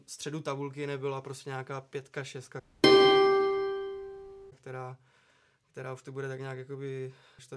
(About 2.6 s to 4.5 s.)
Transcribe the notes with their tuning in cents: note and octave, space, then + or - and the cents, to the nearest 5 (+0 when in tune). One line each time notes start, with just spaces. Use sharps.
G4 +0 C6 +0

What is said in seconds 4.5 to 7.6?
která, která už to bude tak nějak, jakoby, když to